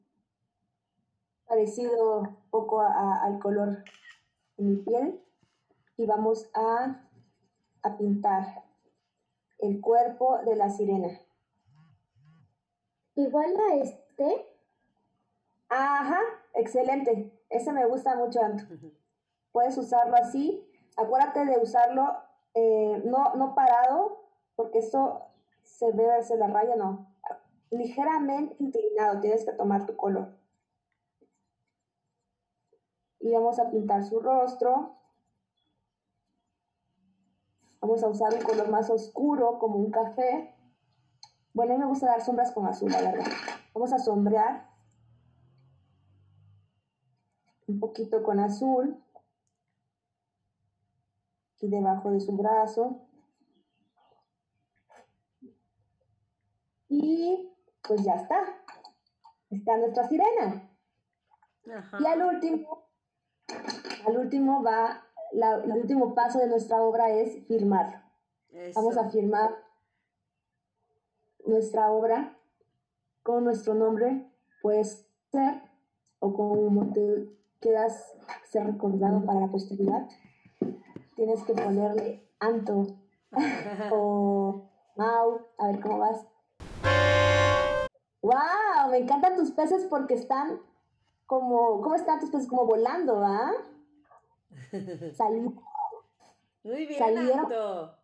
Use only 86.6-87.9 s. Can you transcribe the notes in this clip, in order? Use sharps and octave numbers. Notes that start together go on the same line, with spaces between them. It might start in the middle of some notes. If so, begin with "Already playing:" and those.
G2 C#4 D4 F4 F#4 C5 C#5